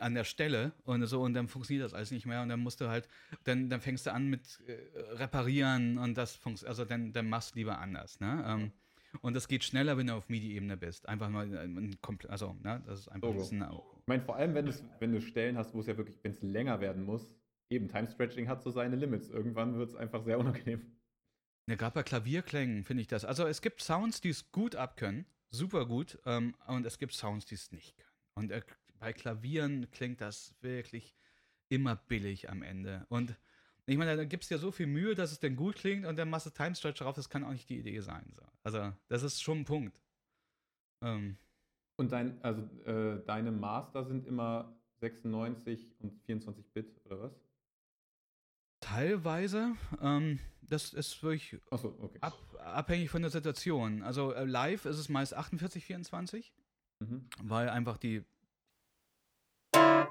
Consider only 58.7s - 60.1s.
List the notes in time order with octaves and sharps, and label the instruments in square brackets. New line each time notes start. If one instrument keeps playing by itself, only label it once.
[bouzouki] D3 F#3 F4 [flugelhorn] E4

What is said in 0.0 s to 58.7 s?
an der Stelle und so, und dann funktioniert das alles nicht mehr. Und dann musst du halt, dann, dann fängst du an mit äh, Reparieren und das funktioniert, also dann, dann machst du lieber anders. Ne? Ähm, und das geht schneller, wenn du auf MIDI-Ebene bist. Einfach mal, äh, also, ne, das ist einfach ein bisschen, Ich meine, vor allem, wenn, wenn du Stellen hast, wo es ja wirklich, wenn es länger werden muss, eben Time-Stretching hat so seine Limits. Irgendwann wird es einfach sehr unangenehm. Ja, gerade bei Klavierklängen finde ich das. Also es gibt Sounds, die es gut abkönnen, super gut, ähm, und es gibt Sounds, die es nicht können. Und äh, bei Klavieren klingt das wirklich immer billig am Ende. Und ich meine, da gibt es ja so viel Mühe, dass es denn gut klingt und dann machst du Time Stretch drauf, das kann auch nicht die Idee sein. So. Also, das ist schon ein Punkt. Ähm, Und dein, also äh, deine Master sind immer 96 und 24 Bit, oder was? teilweise, ähm, das ist wirklich Achso, okay. ab, abhängig von der Situation. Also äh, live ist es meist 48, 24. Mhm. weil einfach die,